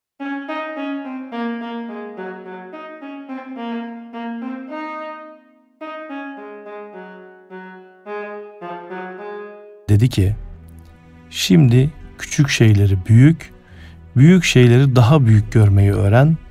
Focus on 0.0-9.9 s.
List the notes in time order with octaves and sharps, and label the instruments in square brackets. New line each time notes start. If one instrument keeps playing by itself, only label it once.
[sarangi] C#4
D#4
C#4
C4
A#3
A#3
G#3
F#3
F#3
D#4
C#4
C4
A#3
A#3
C4
D#4
D#4
C#4
G#3
G#3
F#3
F#3
G#3
F3
F#3
G#3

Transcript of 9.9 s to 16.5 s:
dedi ki, Şimdi küçük şeyleri büyük, büyük şeyleri daha büyük görmeyi öğren,